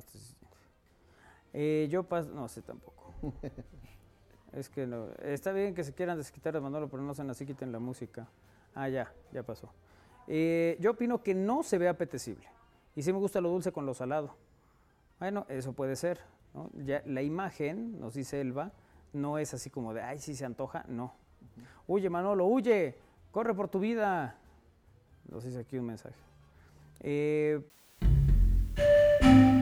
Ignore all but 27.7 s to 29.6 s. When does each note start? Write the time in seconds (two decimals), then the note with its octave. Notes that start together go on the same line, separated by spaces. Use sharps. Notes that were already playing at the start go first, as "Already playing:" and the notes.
28.02 G#1 C#2
28.28 F1
28.78 G1 D5
29.22 G#2 A#3 C4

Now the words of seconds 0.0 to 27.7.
este yo paso... No sé tampoco. Es que no. Está bien que se quieran desquitar de Manolo, pero no sean así, quiten la música. Ah, ya, ya pasó. Eh, yo opino que no se ve apetecible. Y sí me gusta lo dulce con lo salado. Bueno, eso puede ser. Ya, la imagen, nos dice Elba, no es así como de, ay, sí se antoja. No. Huye, Manolo, huye. Corre por tu vida. Nos dice aquí un mensaje. Eh,